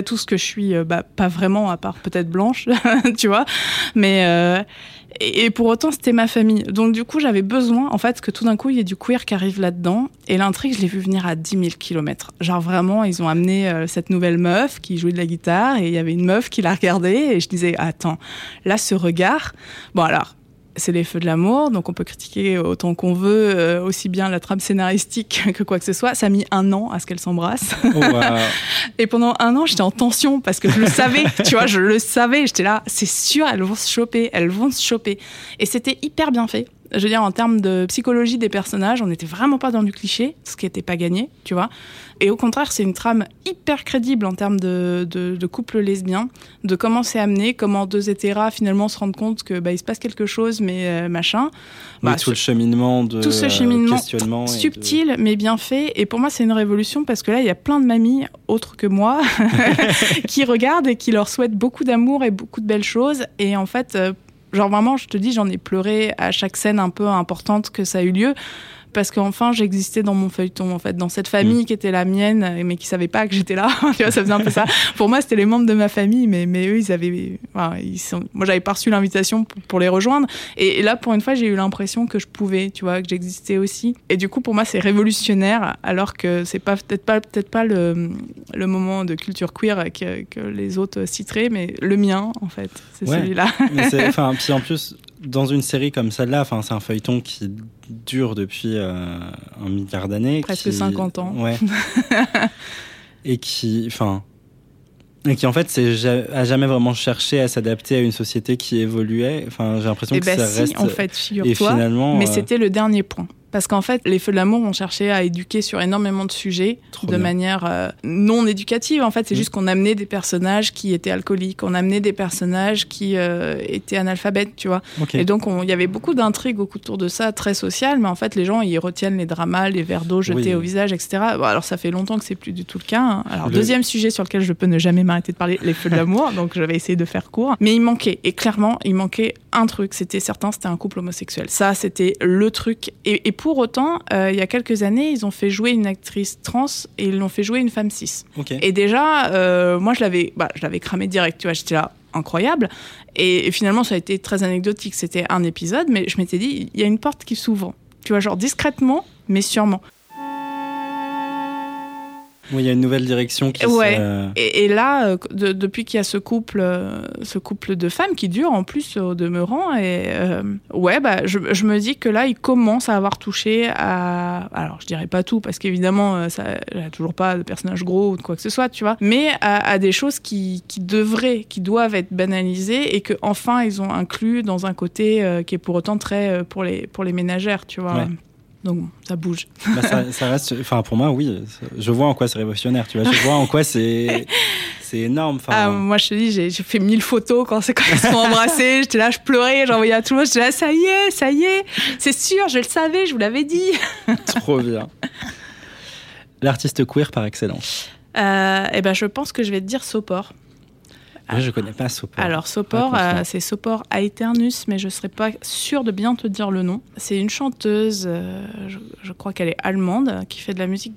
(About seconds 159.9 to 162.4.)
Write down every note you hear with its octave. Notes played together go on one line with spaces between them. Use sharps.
C#4 A5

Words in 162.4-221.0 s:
Oui, il y a une nouvelle direction qui Ouais. se- Et, et là, euh, de- depuis qu'il y a ce couple, euh, ce couple de femmes qui dure en plus au demeurant, et euh, ouais, bah, je, je me dis que là, il commence à avoir touché à, alors je dirais pas tout parce qu'évidemment, ça, il y a toujours pas de personnage gros ou de quoi que ce soit, tu vois, mais à, à des choses qui, qui devraient, qui doivent être banalisées et que enfin ils ont inclus dans un côté euh, qui est pour autant très euh, pour les pour les ménagères, tu vois. Ouais. Donc bon, ça bouge. Bah, ça, ça reste, enfin pour moi, oui, je vois en quoi c'est révolutionnaire. Tu vois, je vois en quoi c'est c'est énorme. Ah, moi, je te dis, j'ai fait mille photos quand, c'est- quand ils se sont embrassés. J'étais là, je pleurais, j'envoyais à tout le monde. J'étais là, ça y est, ça y est, c'est sûr, je le savais, je vous l'avais dit. trop bien. L'artiste queer par excellence. Euh, et ben, je pense que je vais te dire Sopor. Moi, je connais pas Sopor. Alors, Sopor, euh, c'est Sopor Aeternus, mais je serais pas sûre de bien te dire le nom. C'est une chanteuse, euh, je, je crois qu'elle est allemande, qui fait de la musique